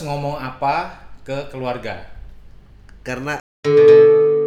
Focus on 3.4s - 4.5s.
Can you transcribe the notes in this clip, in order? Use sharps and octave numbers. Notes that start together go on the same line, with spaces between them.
D3
B2
B2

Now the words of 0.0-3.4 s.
ngomong apa ke keluarga. karena